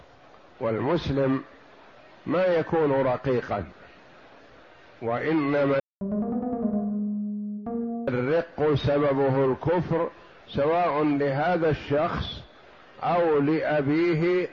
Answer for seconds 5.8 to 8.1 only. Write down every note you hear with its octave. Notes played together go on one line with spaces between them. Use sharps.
G3
G#3
A#3
B3
B3
A#3
G#3
G#3
A#3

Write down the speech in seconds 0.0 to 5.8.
والمسلم ما يكون رقيقا. وإنما